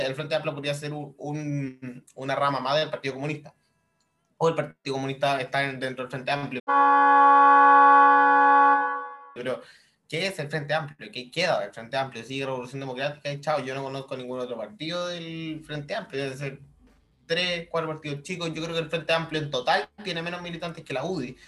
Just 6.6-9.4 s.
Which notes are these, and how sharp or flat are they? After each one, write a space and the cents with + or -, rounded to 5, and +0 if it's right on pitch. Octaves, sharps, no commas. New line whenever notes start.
C#4 +25 B4 +5 C6 -20